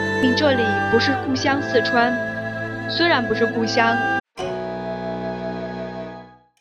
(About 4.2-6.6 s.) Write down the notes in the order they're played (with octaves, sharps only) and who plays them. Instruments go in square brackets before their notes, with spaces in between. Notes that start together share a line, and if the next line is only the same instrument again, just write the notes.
[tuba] B1 [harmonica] D#3 B3 G#5 [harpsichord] C#4 F#4 C6 [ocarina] E5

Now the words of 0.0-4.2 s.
这里不是故乡四川。虽然不是故乡，